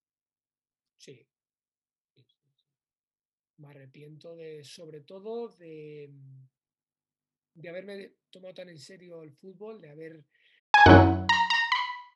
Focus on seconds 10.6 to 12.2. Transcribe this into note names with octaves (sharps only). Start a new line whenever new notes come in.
G#5
F#2 D#3 F#3 C#4 E4 F#5
A#5
A#5
B5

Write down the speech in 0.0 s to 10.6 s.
Sí. Me arrepiento de, sobre todo, de, de haberme tomado tan en serio el fútbol, de haber